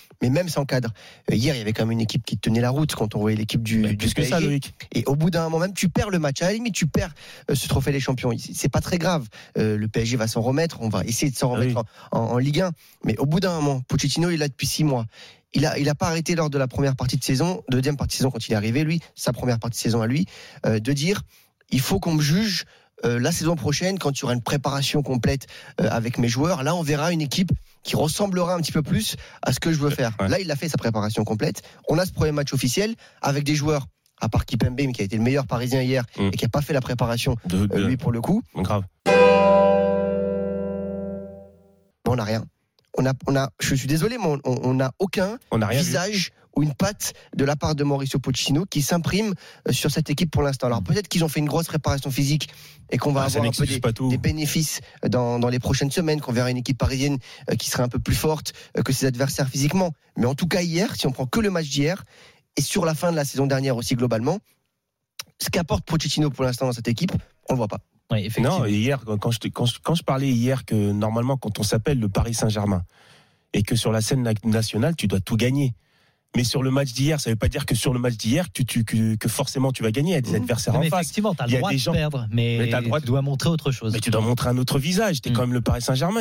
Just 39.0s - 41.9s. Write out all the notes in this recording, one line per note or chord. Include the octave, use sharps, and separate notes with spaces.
F2 G3 B4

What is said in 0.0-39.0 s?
mais même sans cadre. euh, Hier, il y avait quand même une équipe qui tenait la route quand on voyait l'équipe du, Mais du plus que ça, PSG. Loïc. Et au bout d'un moment même, tu perds le match. À la limite, tu perds euh, ce trophée des champions. C'est pas très grave. Euh, le PSG va s'en remettre. On va essayer de s'en Ah remettre en, en- en Ligue 1. Mais au bout d'un moment, Pochettino, il est là depuis six mois. Il a, il a pas arrêté lors de la première partie de saison, deuxième partie de saison quand il est arrivé, lui, sa première partie de saison à lui, euh, de dire, il faut qu'on me juge euh, la saison prochaine quand il y aura une préparation complète euh, avec mes joueurs. Là, on verra une équipe qui ressemblera un petit peu plus à ce que je veux faire. Ouais. Là, il a fait sa préparation complète. On a ce premier match officiel avec des joueurs à part Kipembe, mais qui a été le meilleur parisien hier Mm. et qui a pas fait la préparation, De, de- euh, lui pour le coup, grave.